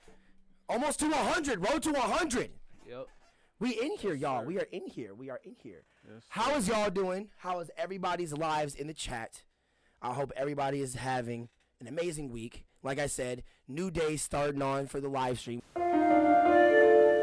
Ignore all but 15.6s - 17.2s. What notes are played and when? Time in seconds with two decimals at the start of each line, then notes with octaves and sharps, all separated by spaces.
15.76 F4 F5
15.93 D#4
15.99 F5
16.10 D4
16.22 F5
16.28 D#4
16.45 F4 D5
16.69 A4
16.81 F4
16.93 D5